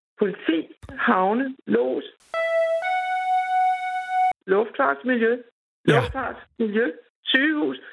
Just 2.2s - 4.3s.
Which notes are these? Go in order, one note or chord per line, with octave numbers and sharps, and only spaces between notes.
E5
F#5